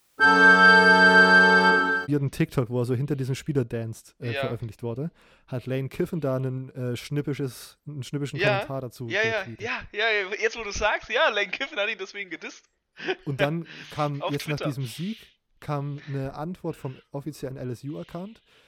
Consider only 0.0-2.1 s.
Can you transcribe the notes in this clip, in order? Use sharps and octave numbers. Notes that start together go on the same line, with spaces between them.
F#2 A4 G6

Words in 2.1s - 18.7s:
weirden TikTok, wo er so hinter diesem Spieler danced, äh, ja. veröffentlicht wurde, hat Lane Kiffin da einen, äh, schnippisches, einen schnippischen ja. Kommentar dazu. Ja, ja, ja, ja, jetzt wo du sagst, ja, Lane Kiffin hat ihn deswegen gedisst. Und dann kam jetzt Twitter. nach diesem Sieg kam eine Antwort vom offiziellen LSU-Account,